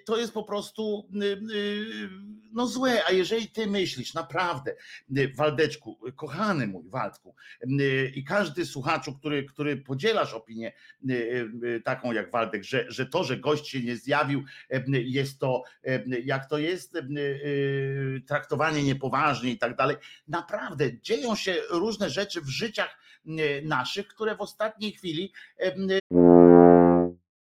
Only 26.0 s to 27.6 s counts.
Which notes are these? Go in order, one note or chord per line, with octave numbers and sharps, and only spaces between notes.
F2